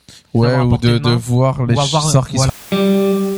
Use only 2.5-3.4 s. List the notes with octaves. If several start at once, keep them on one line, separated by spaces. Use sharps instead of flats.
G3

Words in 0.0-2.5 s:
Ouais, ou de, de de main. voir les avoir, sorts qui voilà.